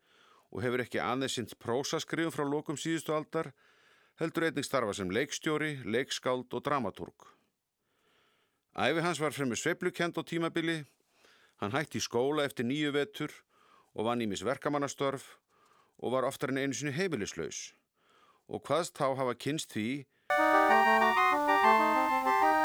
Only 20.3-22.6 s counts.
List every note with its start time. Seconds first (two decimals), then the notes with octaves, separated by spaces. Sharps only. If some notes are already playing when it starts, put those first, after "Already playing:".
Already playing: D5 F#5
20.38 D#4
20.53 G4
20.69 A3 G5 A#5
20.85 A3
21.01 F#4 A#5 D6
21.16 F#4 C6 D#6
21.32 D4
21.48 G4 A#5 D6
21.63 A3 A5 C6
21.79 D#4
21.95 C4
22.10 C4
22.25 G4 A5 C6
22.41 D#4 G5 A#5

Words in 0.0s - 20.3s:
og hefur ekki aðeins sint prósaskrifum frá lokum síðustu aldar, heldur einnig starfa sem leikstjóri, leikskáld og dramatúrk. Æfi hans var fremur sveiplukend á tímabili, hann hætti í skóla eftir nýju vetur og vann ímis verkamannastörf og var oftar en einu sinni heimilislaus og hvaðst þá hafa kynst því